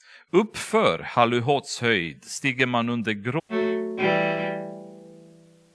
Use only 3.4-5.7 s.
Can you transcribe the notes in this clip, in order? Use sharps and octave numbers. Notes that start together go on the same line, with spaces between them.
F#3 A3
E3 G3